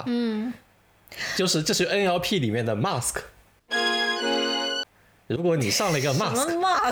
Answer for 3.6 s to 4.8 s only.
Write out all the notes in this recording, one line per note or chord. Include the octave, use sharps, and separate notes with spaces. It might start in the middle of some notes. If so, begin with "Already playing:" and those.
A#3 F4 G#4 G#6
A#3 C#4 F4 G#4 F#6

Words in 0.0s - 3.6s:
嗯，就是这是 NLP 里面的 mask。